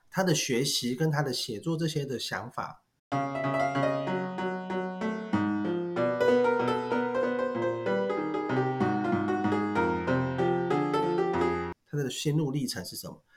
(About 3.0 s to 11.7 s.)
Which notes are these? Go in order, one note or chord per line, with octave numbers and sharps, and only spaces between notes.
C#3 F5
E5
C#3
E5
F5
C#3
D#5
F#3
F#3
F#3
A3
G#2
F3
B2 D5
B4
B3
A#4
B2
A4
B3 A#4
C5
B3
C5
A#2
C5
G3 B4
G#4
D#3
G#4
C3
G4
G#2 F#4
F4
G#2
F#4
G#2
G#4
F2 A#4
C3 C5
F3 G4
D3 G#4
A4
F3
G4
F2
G#4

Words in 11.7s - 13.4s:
他的心路历程是什么？